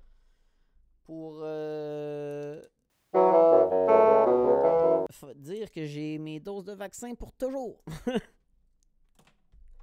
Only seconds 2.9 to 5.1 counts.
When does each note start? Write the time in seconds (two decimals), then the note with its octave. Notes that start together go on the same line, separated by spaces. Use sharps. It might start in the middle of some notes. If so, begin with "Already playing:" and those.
3.14 E3 F#3
3.32 E3
3.51 F#2
3.69 F#2
3.88 C#2 A3
4.06 C#2
4.25 B2
4.44 C#2
4.62 E3
4.81 F#2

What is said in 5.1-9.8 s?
dire que j'ai mes doses de vaccin pour toujours.